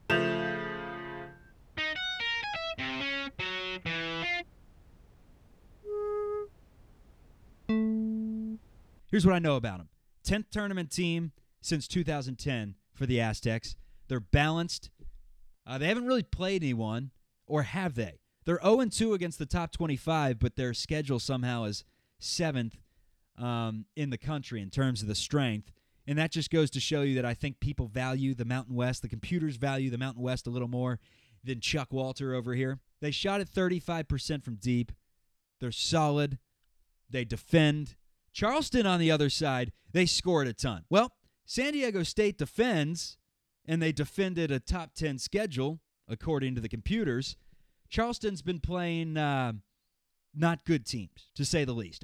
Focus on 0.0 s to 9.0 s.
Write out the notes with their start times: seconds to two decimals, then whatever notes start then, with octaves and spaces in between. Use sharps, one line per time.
0.10 C#3 F3 A3 G6 E7 F7
1.78 D#4
1.96 F#5
2.20 A#4
2.44 G#5
2.56 E5
2.80 C3
3.01 C#4
3.40 F#3
3.86 E3
4.22 F4
5.84 G#4
7.69 A3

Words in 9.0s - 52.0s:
Here's what I know about them 10th tournament team since 2010 for the Aztecs. They're balanced. Uh, they haven't really played anyone, or have they? They're 0 2 against the top 25, but their schedule somehow is seventh um, in the country in terms of the strength. And that just goes to show you that I think people value the Mountain West. The computers value the Mountain West a little more than Chuck Walter over here. They shot at 35% from deep. They're solid. They defend. Charleston, on the other side, they scored a ton. Well, San Diego State defends and they defended a top 10 schedule, according to the computers. Charleston's been playing uh, not good teams, to say the least.